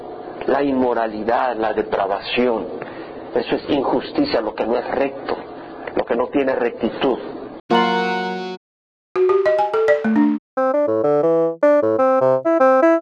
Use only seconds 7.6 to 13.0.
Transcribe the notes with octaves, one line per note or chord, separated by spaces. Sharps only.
F#3 A#3 F4 F#4 A#4 F#5 A#5 F#7
F#4
G4
D#5
G#5
A4
D5
A3
D4
C4
D4
A2
D3
E3
D4
A2
C4
C3
E4
C4
E4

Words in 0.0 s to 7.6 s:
la inmoralidad, la depravación. Eso es injusticia, lo que no es recto, lo que no tiene rectitud,